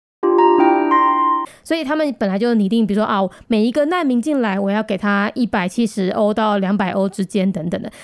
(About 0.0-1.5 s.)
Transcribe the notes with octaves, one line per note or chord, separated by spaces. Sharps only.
D4 F4 G4
A#5
D4 E4 G5 A#5
C6 A#6